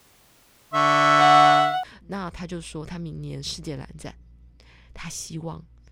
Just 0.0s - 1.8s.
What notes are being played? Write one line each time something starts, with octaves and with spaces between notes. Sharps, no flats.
D3 E5 C#6
F#5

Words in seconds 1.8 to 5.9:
那他就说他明年世界蓝展，他希望